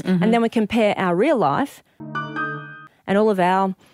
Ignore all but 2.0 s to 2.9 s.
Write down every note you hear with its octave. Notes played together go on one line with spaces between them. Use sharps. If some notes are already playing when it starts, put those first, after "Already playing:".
Already playing: D3 A3 D#4
D6 F#6
D#6 G6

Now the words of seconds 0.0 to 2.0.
Mm-hmm. And then we compare our real life